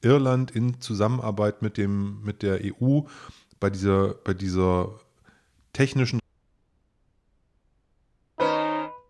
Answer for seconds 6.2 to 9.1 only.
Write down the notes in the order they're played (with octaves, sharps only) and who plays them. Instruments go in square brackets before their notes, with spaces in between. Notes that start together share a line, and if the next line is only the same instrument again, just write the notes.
[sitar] D#3 C#4 C5 [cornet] D#4 [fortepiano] B4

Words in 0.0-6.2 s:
Irland in Zusammenarbeit mit dem mit der EU bei dieser bei dieser technischen